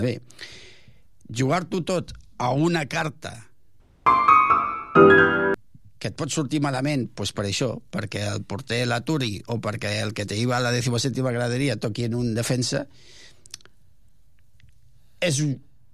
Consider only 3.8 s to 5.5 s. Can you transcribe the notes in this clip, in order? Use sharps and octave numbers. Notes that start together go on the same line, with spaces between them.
C6 D6
C#6 D#6
D6 E6
G2 E3 G3 B3 D#6 F6
G#6
F6 G6